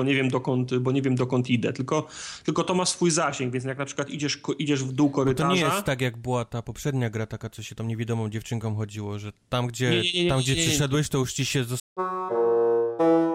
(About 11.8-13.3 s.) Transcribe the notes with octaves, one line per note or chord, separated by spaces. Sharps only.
F#3
A#2
E3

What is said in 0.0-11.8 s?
nie wiem dokąd, bo nie wiem dokąd idę, tylko, tylko to ma swój zasięg, więc jak na przykład idziesz, idziesz w dół korytarza... No to nie jest tak, jak była ta poprzednia gra, taka, co się tą niewidomą dziewczynką chodziło, że tam, gdzie, nie, nie, nie, tam, gdzie przyszedłeś, to już ci się